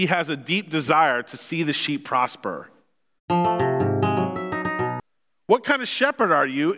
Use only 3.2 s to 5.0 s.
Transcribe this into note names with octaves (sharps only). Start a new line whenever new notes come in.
F3
A3
C3
G#2
G#3
F#3
E5
D#4
D#4
B2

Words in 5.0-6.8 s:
What kind of shepherd are you